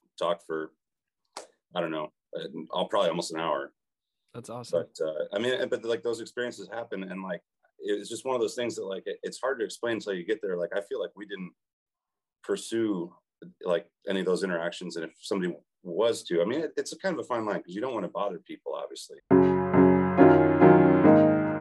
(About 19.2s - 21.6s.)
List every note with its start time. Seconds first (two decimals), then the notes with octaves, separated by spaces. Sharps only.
19.31 F#2 C#3 F#3
19.74 F#2 C#3 F#3
20.17 F#2 D#3 F#3 C#4 F4
20.60 F#2 D#3 F#3 C#4 F4
21.04 G#2 D#3 A#3 D#4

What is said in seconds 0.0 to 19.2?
talked for, I don't know, uh, all probably almost an hour. That's awesome. but uh, I mean, but like those experiences happen, and like it's just one of those things that like it, it's hard to explain until you get there. Like I feel like we didn't pursue like any of those interactions, and if somebody was to, I mean, it, it's a kind of a fine line because you don't want to bother people, obviously.